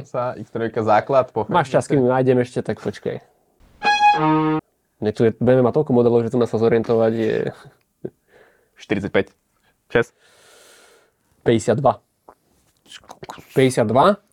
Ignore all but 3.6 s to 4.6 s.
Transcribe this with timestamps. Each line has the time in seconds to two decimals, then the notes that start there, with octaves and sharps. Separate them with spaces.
3.84 G#5
4.19 D#3